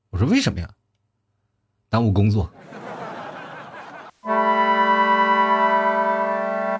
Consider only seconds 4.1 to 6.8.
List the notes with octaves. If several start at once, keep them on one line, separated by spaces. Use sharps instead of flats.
G3 A3 B5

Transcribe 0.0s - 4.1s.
我说为什么呀？耽误工作。